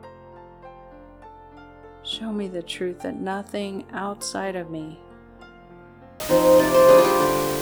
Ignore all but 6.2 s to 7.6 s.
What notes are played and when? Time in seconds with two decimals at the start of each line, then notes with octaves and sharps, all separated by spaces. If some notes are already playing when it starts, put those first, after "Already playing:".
Already playing: D#5
6.29 F3 C4 D#4
6.59 C3 D5
6.74 C5
6.89 G3 D4 G#4
6.98 F4
7.05 G4
7.19 D3 G4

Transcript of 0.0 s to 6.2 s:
Show me the truth that nothing outside of me,